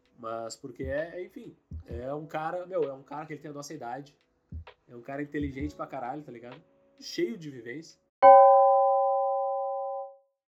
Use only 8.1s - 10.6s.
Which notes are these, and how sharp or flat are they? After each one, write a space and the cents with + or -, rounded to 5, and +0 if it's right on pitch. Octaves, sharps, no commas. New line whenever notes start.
C#5 -15 G5 +0 B5 +40